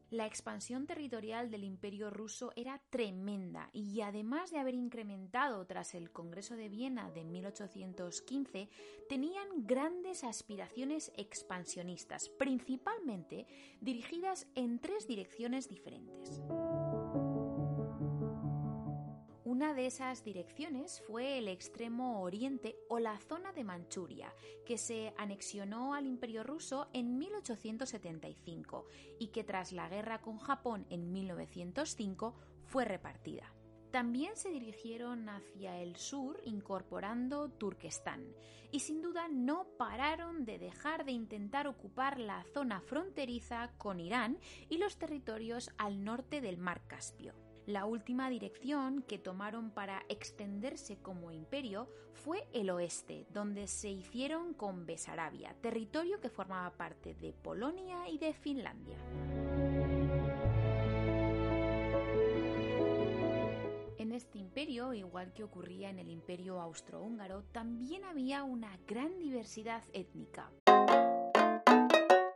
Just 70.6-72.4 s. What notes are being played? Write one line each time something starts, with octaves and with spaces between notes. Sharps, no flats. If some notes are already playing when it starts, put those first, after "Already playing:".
G#3 C4 F#4
F3 A#3 C#4
A3 D#4 F4
B3 D#4 A4
E4 D#5
F#4 C#5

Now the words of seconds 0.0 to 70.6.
La expansión territorial del imperio ruso era tremenda y además de haber incrementado tras el Congreso de Viena de 1815, tenían grandes aspiraciones expansionistas, principalmente dirigidas en tres direcciones diferentes. De esas direcciones fue el extremo oriente o la zona de Manchuria, que se anexionó al Imperio ruso en 1875 y que tras la guerra con Japón en 1905 fue repartida. También se dirigieron hacia el sur incorporando Turquestán y sin duda no pararon de dejar de intentar ocupar la zona fronteriza con Irán y los territorios al norte del mar Caspio. La última dirección que tomaron para extenderse como imperio fue el oeste, donde se hicieron con Besarabia, territorio que formaba parte de Polonia y de Finlandia. Este imperio, igual que ocurría en el imperio austrohúngaro, también había una gran diversidad étnica.